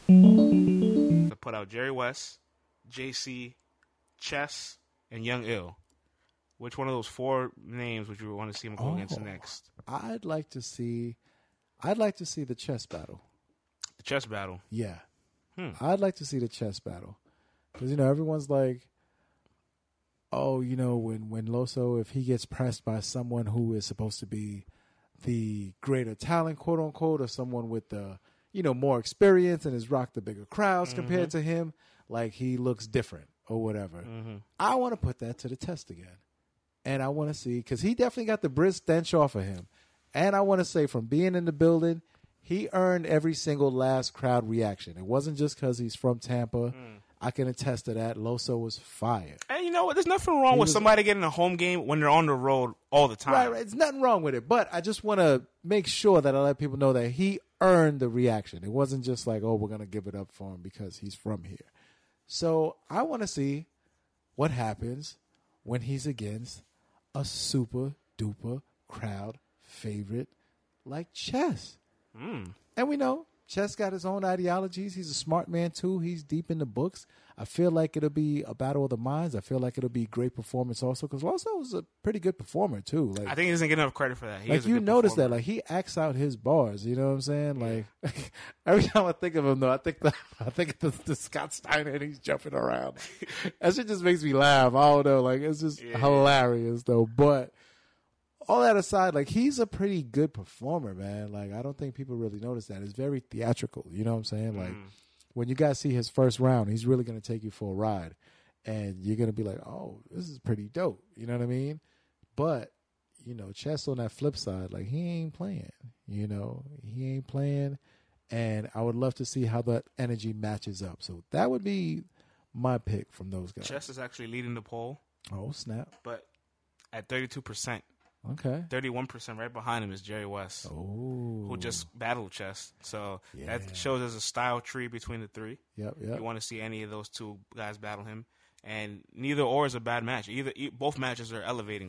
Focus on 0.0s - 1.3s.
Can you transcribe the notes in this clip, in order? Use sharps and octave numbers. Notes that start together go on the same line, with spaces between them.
F#3
A3
D4
F#3
F#3
A3
D4
E3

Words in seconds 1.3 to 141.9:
I put out Jerry West, JC, Chess, and Young Ill. Which one of those four names would you want to see him go against Oh. next? I'd like to see, I'd like to see the chess battle. The chess battle. Yeah. Hmm. I'd like to see the chess battle. Because, you know, everyone's like, oh, you know, when, when Loso, if he gets pressed by someone who is supposed to be the greater talent, quote unquote, or someone with the, you know, more experience and has rocked the bigger crowds mm-hmm. compared to him, like he looks different or whatever. Mm-hmm. I want to put that to the test again. And I want to see, because he definitely got the Briz stench off of him. And I want to say, from being in the building, he earned every single last crowd reaction. It wasn't just because he's from Tampa. Mm. I can attest to that. Loso was fired. And you know what? There's nothing wrong He with was- somebody getting a home game when they're on the road all the time. Right, right. There's nothing wrong with it. But I just want to make sure that I let people know that he earned the reaction. It wasn't just like, oh, we're going to give it up for him because he's from here. So I want to see what happens when he's against a super duper crowd favorite like Chess. Hmm. And we know Chess got his own ideologies. He's a smart man too. He's deep in the books. I feel like it'll be a battle of the minds. I feel like it'll be great performance also because Loso was a pretty good performer too. Like I think he doesn't get enough credit for that. He like you notice that, like he acts out his bars. You know what I'm saying? Like every time I think of him, though, I think the I think the, the Scott Steiner and he's jumping around. that shit just makes me laugh. I don't know, like it's just Yeah. hilarious though. But all that aside, like he's a pretty good performer, man. Like I don't think people really notice that. It's very theatrical. You know what I'm saying? Like Mm. when you guys see his first round, he's really gonna take you for a ride, and you're gonna be like, oh, this is pretty dope. You know what I mean? But you know, Chess on that flip side, like he ain't playing. You know, he ain't playing, and I would love to see how that energy matches up. So that would be my pick from those guys. Chess is actually leading the poll, Oh snap! but at 32%. Okay. 31% right behind him is Jerry West, Oh, who just battled Chess. So Yeah. that shows there's a style tree between the three. Yep, yep. You want to see any of those two guys battle him, and neither or is a bad match. Either both matches are elevating.